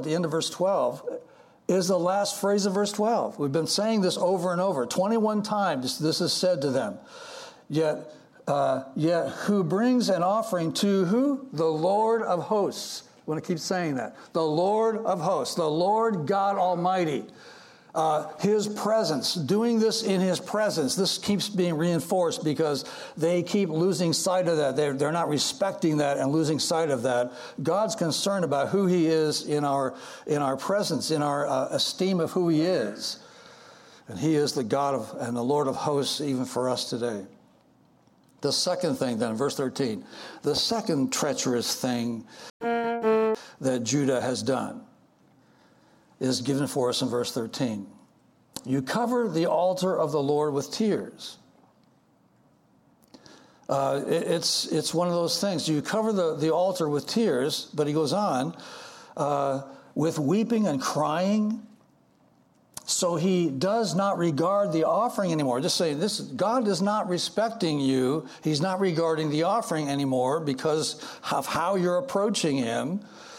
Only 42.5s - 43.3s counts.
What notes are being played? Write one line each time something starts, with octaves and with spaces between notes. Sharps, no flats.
A#3
A3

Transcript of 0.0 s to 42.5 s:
the end of verse 12 is the last phrase of verse 12. We've been saying this over and over. 21 times this is said to them. Yet, uh, yet who brings an offering to who? The Lord of hosts. I want to keep saying that. The Lord of hosts, the Lord God Almighty. Uh, his presence, doing this in his presence. This keeps being reinforced because they keep losing sight of that. They're, they're not respecting that and losing sight of that. God's concerned about who he is in our, in our presence, in our uh, esteem of who he is. And he is the God of, and the Lord of hosts even for us today. The second thing, then, verse 13, the second treacherous thing